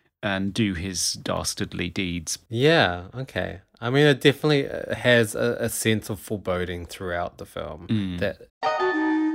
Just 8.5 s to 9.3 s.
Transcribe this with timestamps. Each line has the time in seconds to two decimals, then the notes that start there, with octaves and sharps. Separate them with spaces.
8.63 D#5 F#5 G5 A#5
8.80 F#4 A5
8.93 D#4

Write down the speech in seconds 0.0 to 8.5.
and do his dastardly deeds. Yeah, okay. I mean, it definitely uh, has a, a sense of foreboding throughout the film that